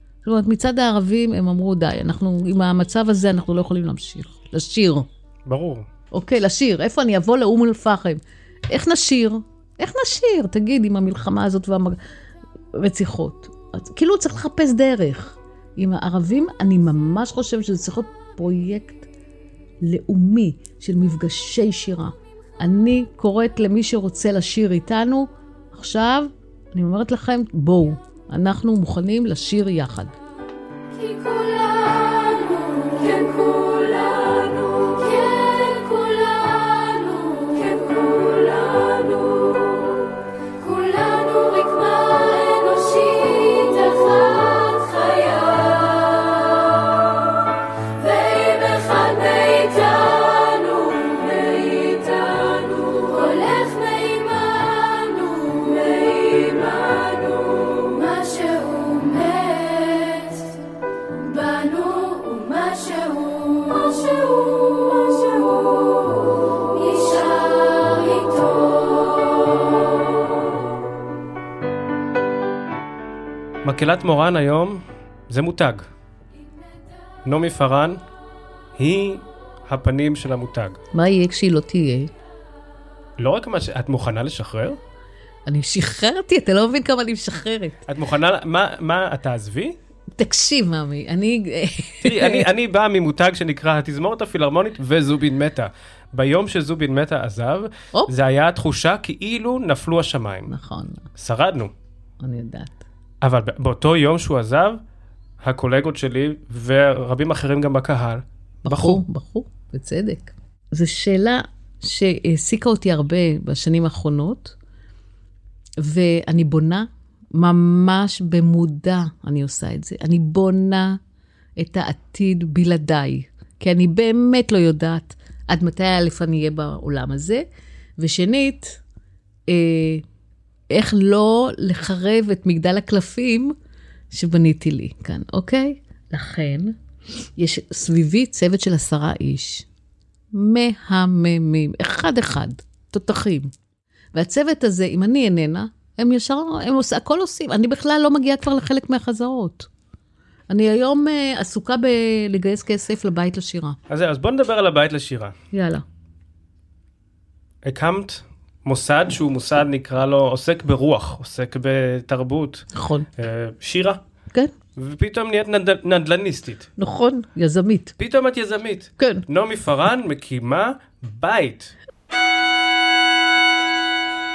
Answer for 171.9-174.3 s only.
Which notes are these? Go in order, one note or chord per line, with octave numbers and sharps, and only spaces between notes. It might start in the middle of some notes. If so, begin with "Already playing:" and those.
E4 F#5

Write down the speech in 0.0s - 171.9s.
זאת אומרת, מצד הערבים הם אמרו, די, אנחנו, עם המצב הזה אנחנו לא יכולים להמשיך. לשיר. ברור. אוקיי, לשיר. איפה אני אבוא לאום אל-פחם? איך נשיר? איך נשיר? תגיד, עם המלחמה הזאת והרציחות. כאילו צריך לחפש דרך. עם הערבים, אני ממש חושבת שזה צריך להיות פרויקט לאומי של מפגשי שירה. אני קוראת למי שרוצה לשיר איתנו, עכשיו, אני אומרת לכם, בואו, אנחנו מוכנים לשיר יחד. כי כולנו, מקהלת מורן היום זה מותג. נעמי פארן היא הפנים של המותג. מה יהיה כשהיא לא תהיה? לא רק מה ש... את מוכנה לשחרר? אני שחררתי, אתה לא מבין כמה אני משחררת. את מוכנה... מה, מה, את תעזבי? תקשיב, ממי, אני... תראי, אני, אני בא ממותג שנקרא התזמורת הפילהרמונית וזובין מתה. ביום שזובין מתה עזב, הופ. זה היה התחושה כאילו נפלו השמיים. נכון, שרדנו. אני יודעת. אבל באותו יום שהוא עזב, הקולגות שלי ורבים אחרים גם בקהל, בחרו, בחרו, בצדק. זו שאלה שהעסיקה אותי הרבה בשנים האחרונות, ואני בונה, ממש במודע אני עושה את זה. אני בונה את העתיד בלעדיי, כי אני באמת לא יודעת עד מתי א' אני אהיה בעולם הזה, ושנית, אה, איך לא לחרב את מגדל הקלפים שבניתי לי כאן, אוקיי? לכן, יש סביבי צוות של עשרה איש, מהממים, אחד-אחד, תותחים. והצוות הזה, אם אני איננה, הם ישר, הם עושים, הכל עושים. אני בכלל לא מגיעה כבר לחלק מהחזרות. אני היום uh, עסוקה בלגייס כסף לבית לשירה. אז זהו, אז בוא נדבר על הבית לשירה. יאללה. הקמת מוסד שהוא מוסד, נקרא לו, עוסק ברוח, עוסק בתרבות, נכון. אה, שירה, כן, ופתאום נהיית נד... נדל"ניסטית. נכון, יזמית. פתאום את יזמית. כן. נעמי פארן מקימה בית.